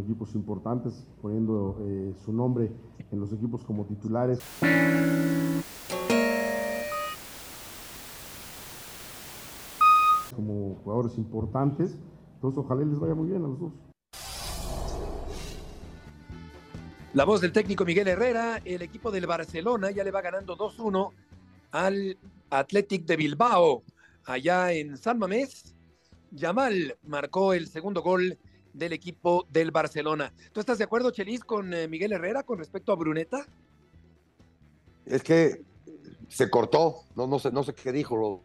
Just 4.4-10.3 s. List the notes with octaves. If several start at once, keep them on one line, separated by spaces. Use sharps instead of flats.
E3 C#4 D4
F2 F#3 C#5
G#3 A#3 C#5 D5 E5 A#6 D7 D#7
D#6
D#6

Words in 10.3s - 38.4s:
como jugadores importantes. Entonces, ojalá les vaya muy bien a los dos. La voz del técnico Miguel Herrera, el equipo del Barcelona ya le va ganando 2-1 al Athletic de Bilbao, allá en San Mamés. Yamal marcó el segundo gol del equipo del Barcelona. ¿Tú estás de acuerdo, Chelis, con eh, Miguel Herrera con respecto a Bruneta? Es que se cortó, no, no sé, no sé qué dijo